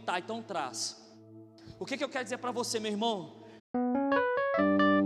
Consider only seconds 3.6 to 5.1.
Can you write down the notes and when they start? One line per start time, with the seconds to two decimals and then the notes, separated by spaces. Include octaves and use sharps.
3.74 B3
3.95 C#4
4.12 C#5
4.16 B4
4.37 C#5
4.54 E5
4.58 G2 D5
4.79 D5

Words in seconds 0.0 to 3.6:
Tá, então traz. O que, que eu quero dizer para você, meu irmão?